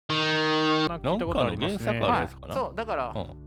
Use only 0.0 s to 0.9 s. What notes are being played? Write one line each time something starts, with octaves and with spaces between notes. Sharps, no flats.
D#3